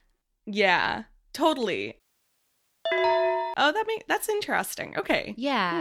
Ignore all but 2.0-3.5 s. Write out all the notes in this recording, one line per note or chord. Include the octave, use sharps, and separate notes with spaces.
E5
F#4
E5
A#5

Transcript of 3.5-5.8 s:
Oh, that make that's interesting. Okay. Yeah.